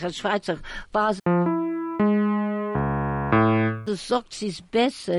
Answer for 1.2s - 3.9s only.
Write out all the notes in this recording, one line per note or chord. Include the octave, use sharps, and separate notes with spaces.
F3
E4
G#3
C#2
A2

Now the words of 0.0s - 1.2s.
er schweigt sich. Was